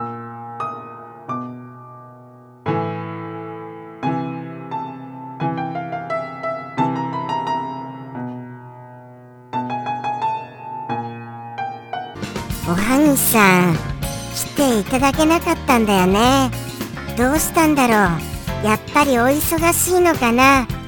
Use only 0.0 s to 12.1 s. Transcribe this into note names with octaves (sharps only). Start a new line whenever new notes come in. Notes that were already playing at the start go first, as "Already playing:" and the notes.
Already playing: A#2 E6
D#6
B2 D6
A2 E3 G#5
C3 E3 G#5
A5
C3 E3 G#5
G5
F5
F5
E5
E5
C3 E3 A5
A#5
B5
A#5
A#5
B2
B2 A5
G#5
G#5
G#5
A5
A#2 G#5
G5
F#5